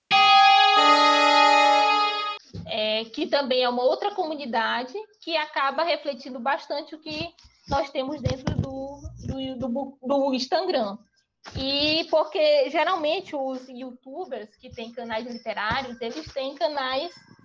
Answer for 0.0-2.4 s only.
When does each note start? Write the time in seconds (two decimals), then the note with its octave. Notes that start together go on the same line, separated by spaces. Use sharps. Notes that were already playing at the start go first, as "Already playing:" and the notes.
0.12 G#4 G5 D6
0.77 D4 A4 D#5 D#6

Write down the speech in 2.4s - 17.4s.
é, que também é uma outra comunidade que acaba refletindo bastante o que nós temos dentro do, do, do, do Instagram. E porque geralmente os youtubers que têm canais literários, eles têm canais